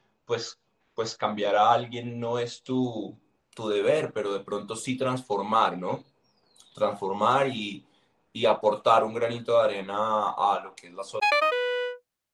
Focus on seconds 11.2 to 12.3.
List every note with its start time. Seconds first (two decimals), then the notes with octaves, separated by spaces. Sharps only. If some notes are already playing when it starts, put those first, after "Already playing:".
11.22 G#5
11.32 D5
11.42 D#5
11.52 B4